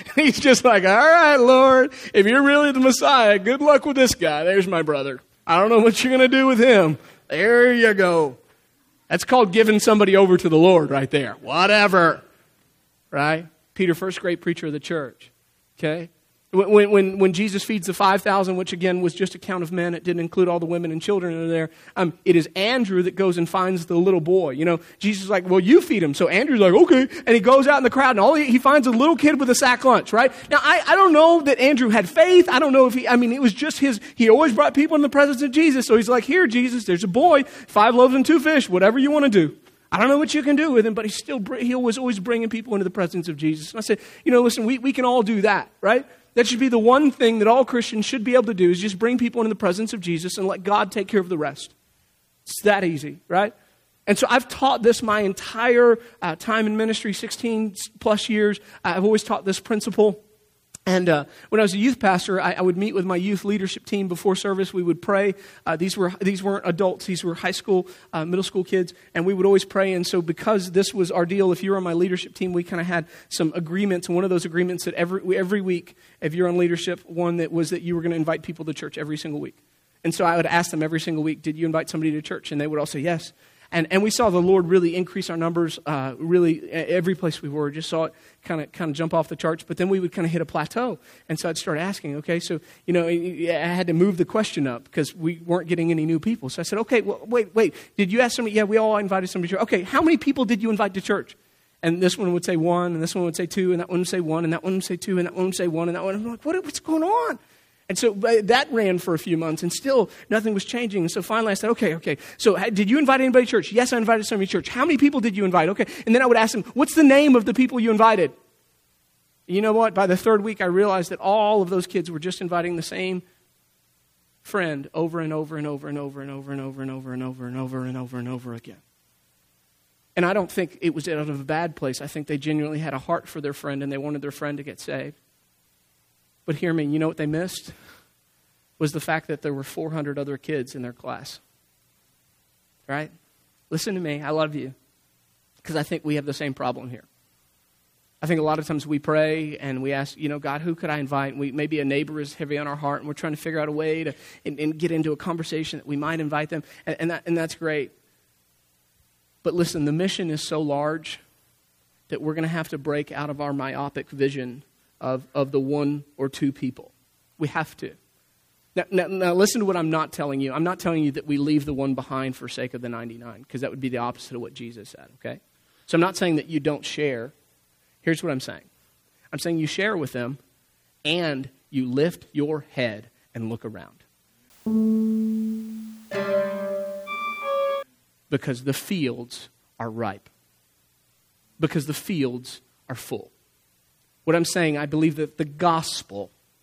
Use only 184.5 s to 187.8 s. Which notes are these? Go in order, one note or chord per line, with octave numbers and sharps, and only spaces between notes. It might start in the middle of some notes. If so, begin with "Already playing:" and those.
A3
G3 G#3 D5
D6
C#5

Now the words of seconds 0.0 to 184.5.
He's just like, all right, Lord, if you're really the Messiah, good luck with this guy. There's my brother. I don't know what you're going to do with him. There you go. That's called giving somebody over to the Lord right there. Whatever right? Peter, first great preacher of the church. Okay? When, when, when Jesus feeds the 5,000, which again was just a count of men, it didn't include all the women and children in there. Um, it is Andrew that goes and finds the little boy. You know, Jesus is like, well, you feed him. So Andrew's like, okay. And he goes out in the crowd and all he, he finds a little kid with a sack lunch, right? Now, I, I don't know that Andrew had faith. I don't know if he, I mean, it was just his, he always brought people in the presence of Jesus. So he's like, here, Jesus, there's a boy, five loaves and two fish, whatever you want to do. I don't know what you can do with him, but he still he was always bringing people into the presence of Jesus. And I said, you know, listen, we, we can all do that, right? That should be the one thing that all Christians should be able to do is just bring people into the presence of Jesus and let God take care of the rest. It's that easy, right? And so I've taught this my entire uh, time in ministry, 16 plus years. I've always taught this principle. And uh, when I was a youth pastor, I, I, would meet with my youth leadership team before service. We would pray. Uh, these, were, these weren't adults, these were high school, uh, middle school kids. And we would always pray. And so, because this was our deal, if you were on my leadership team, we kind of had some agreements. And one of those agreements that every, every week, if you're on leadership, one that was that you were going to invite people to church every single week. And so I would ask them every single week, Did you invite somebody to church? And they would all say yes. And, and we saw the Lord really increase our numbers, uh, really, every place we were. Just saw it kind of kind of jump off the charts. But then we would kind of hit a plateau. And so I'd start asking, okay, so, you know, I had to move the question up because we weren't getting any new people. So I said, okay, well, wait, wait. Did you ask somebody? Yeah, we all invited somebody to church. Okay, how many people did you invite to church? And this one would say one, and this one would say two, and that one would say one, and that one would say two, and that one would say one, and that one. I'm like, what, what's going on? And so uh, that ran for a few months, and still nothing was changing. And so finally I said, okay, okay. So did you invite anybody to church? Yes, I invited somebody to church. How many people did you invite? Okay. And then I would ask them, what's the name of the people you invited? You know what? By the third week, I realized that all of those kids were just inviting the same friend over and over and over and over and over and over and over and over and over and over and over again. And I don't think it was out of a bad place. I think they genuinely had a heart for their friend and they wanted their friend to get saved. But hear me, you know what they missed? Was the fact that there were 400 other kids in their class. Right? Listen to me, I love you. Because I think we have the same problem here. I think a lot of times we pray and we ask, you know, God, who could I invite? We, maybe a neighbor is heavy on our heart and we're trying to figure out a way to and, and get into a conversation that we might invite them. And, and, that, and that's great. But listen, the mission is so large that we're going to have to break out of our myopic vision of, of the one or two people. We have to. Now, now, now, listen to what I'm not telling you. I'm not telling you that we leave the one behind for sake of the 99, because that would be the opposite of what Jesus said, okay? So I'm not saying that you don't share. Here's what I'm saying I'm saying you share with them and you lift your head and look around